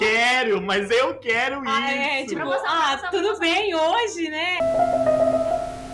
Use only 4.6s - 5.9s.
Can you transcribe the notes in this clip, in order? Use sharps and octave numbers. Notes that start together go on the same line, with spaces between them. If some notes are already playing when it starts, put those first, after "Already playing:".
Already playing: E5
E5
F5
E5
D#5
E5
E5
F5